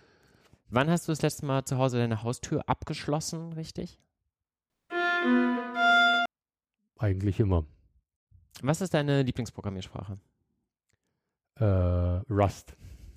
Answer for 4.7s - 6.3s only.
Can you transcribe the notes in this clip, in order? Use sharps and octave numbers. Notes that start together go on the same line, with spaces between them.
F4
B3
F5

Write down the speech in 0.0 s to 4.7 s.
Wann hast du das letzte Mal zu Hause deine Haustür abgeschlossen, richtig?